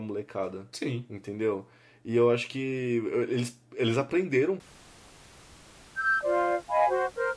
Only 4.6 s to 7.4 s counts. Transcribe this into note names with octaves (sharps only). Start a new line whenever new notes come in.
E6 G6
F4 C5 D5
D#5 F5 G#5 B5
F#4 C5
A#4 C5 F6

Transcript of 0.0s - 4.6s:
molecada Sim. entendeu? E eu acho que eles, eles aprenderam